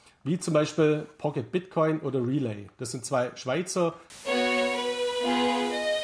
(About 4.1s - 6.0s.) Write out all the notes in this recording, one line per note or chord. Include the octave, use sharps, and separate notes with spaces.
B3 F#4 C#5
B4
B3 F4 G#4
D#5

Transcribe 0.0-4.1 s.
wie zum Beispiel Pocket Bitcoin oder Relay. Das sind zwei Schweizer